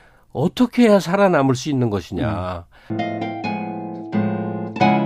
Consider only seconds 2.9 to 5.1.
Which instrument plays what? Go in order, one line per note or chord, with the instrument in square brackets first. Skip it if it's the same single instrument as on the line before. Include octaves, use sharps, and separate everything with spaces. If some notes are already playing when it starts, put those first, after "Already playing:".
Already playing: [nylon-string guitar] A2 F3 G#3 B3
D#5 F5
F5 G5
A2 F3 G#3 B3 F#5 G#5
A2 F3 G#3 B3
A5
C#3 F3 G#3 B3 E4 F#5 G#5